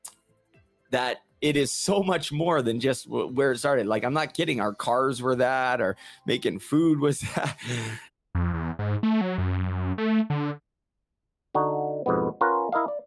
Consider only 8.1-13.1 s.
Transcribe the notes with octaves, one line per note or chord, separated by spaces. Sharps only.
F2
E2
G#2
A3
F#3
F#2
F#2
A3
D3
D3 D#4 F#4
F2 G#2 B2 B3
C#4 F4 A#4 B4 F#5
E4 A#4 D#5 F5
D5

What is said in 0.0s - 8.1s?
that it is so much more than just w- where it started. Like, I'm not kidding. Our cars were that, or making food was that.